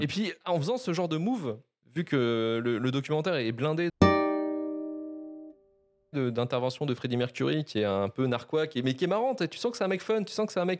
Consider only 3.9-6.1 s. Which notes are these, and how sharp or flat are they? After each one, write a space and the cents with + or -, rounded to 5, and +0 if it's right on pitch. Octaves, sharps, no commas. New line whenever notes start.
D#4 +0 G4 +0 D5 +0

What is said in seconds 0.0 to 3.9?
Et puis, en faisant ce genre de move, vu que le, le documentaire est blindé